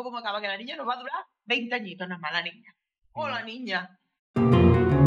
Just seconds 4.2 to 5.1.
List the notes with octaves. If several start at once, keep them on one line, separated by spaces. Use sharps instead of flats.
B2 A#3 G4
B1 F2 A#3 F4 C6
F#4
D2 C#3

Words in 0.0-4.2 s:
como acaba, que la niña nos va a durar 20 añitos, no es más la niña. O la niña.